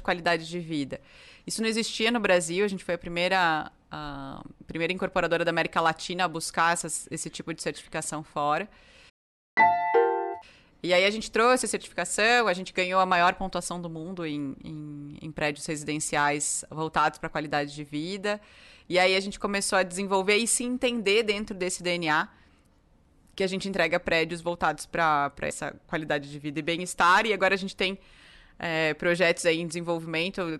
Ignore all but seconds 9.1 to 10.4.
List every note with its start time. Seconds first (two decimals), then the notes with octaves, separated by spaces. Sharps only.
9.57 F5 A5 B6
9.94 F4 G4 A#4